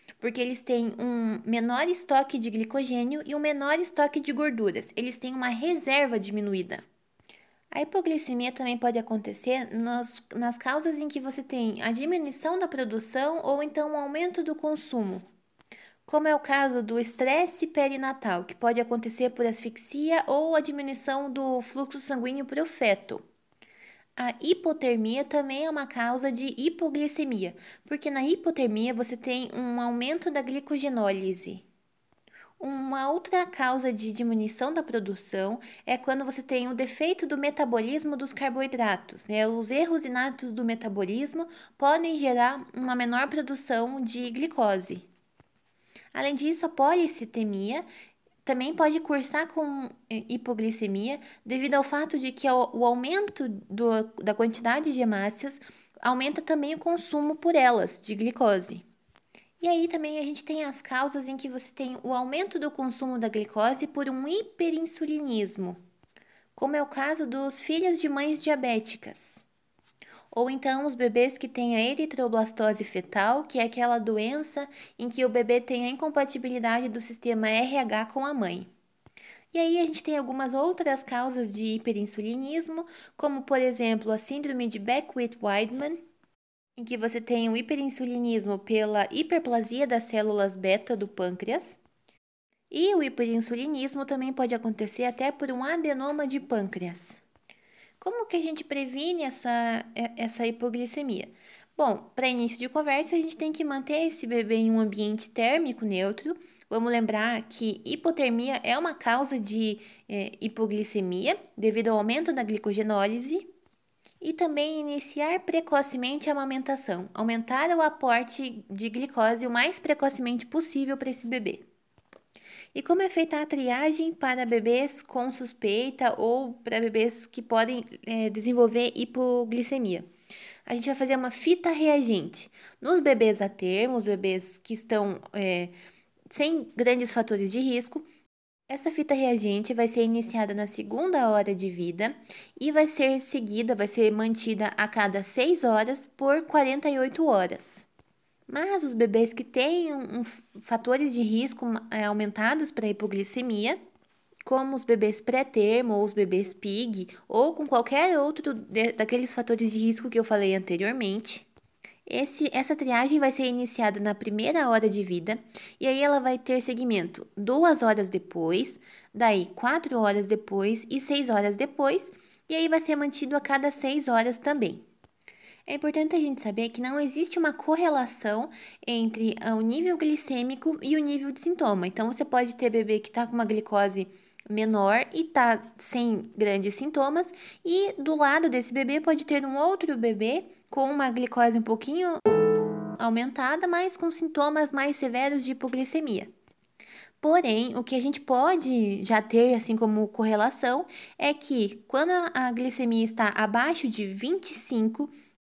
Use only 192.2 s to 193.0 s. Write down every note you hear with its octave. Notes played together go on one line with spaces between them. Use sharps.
G#2 E3 A4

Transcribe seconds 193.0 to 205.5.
aumentada, mas com sintomas mais severos de hipoglicemia. Porém, o que a gente pode já ter assim como correlação é que quando a glicemia está abaixo de 25,